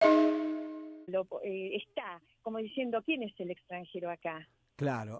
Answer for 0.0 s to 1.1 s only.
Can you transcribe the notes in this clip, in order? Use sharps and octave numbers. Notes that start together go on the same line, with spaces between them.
D#4 G#4 D#5 E5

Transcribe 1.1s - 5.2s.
lo, eh, está como diciendo, ¿quién es el extranjero acá? Claro,